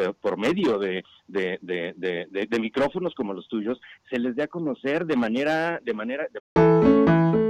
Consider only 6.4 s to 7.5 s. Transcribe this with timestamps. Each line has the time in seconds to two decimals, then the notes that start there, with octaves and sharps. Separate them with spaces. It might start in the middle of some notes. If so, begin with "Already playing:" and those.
6.56 E3 A4
6.82 A3 C#4
7.07 E3
7.33 A3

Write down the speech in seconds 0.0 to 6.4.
por medio de, de, de, de, micrófonos como los tuyos se les dé a conocer de manera, de manera, de